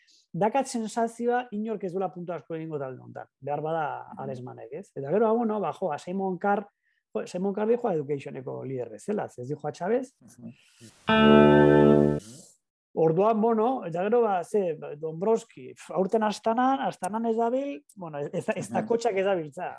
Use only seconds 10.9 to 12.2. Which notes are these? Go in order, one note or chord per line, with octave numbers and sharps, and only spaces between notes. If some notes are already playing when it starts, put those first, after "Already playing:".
D2 A3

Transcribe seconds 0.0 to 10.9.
dakat sensazioa inork ez duela puntu asko egingo talde honetan. Behar bada alesmanek, ez? Eta gero, bueno, ba, joa, Simon Carr, Simon Carr dijoa educationeko lider bezala, ez dijoa Chavez.